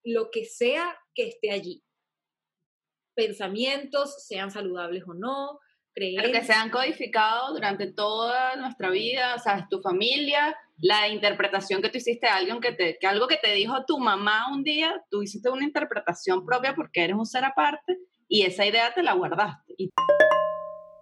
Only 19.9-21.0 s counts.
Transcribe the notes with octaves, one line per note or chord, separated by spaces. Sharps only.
C6
D5
D#5
C6